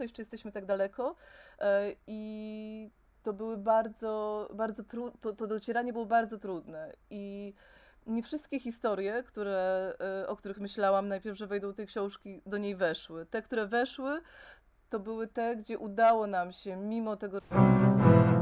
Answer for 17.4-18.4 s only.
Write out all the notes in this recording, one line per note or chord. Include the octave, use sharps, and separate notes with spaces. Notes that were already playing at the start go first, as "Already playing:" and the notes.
B1 C3 F#3 G3
G#2 B2 E3 F3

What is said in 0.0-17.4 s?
to jeszcze jesteśmy tak daleko. I to były bardzo, bardzo trudne, to, to docieranie było bardzo trudne. I nie wszystkie historie, które, e, o których myślałam najpierw, że wejdą do tej książki, do niej weszły. Te, które weszły, to były te, gdzie udało nam się mimo tego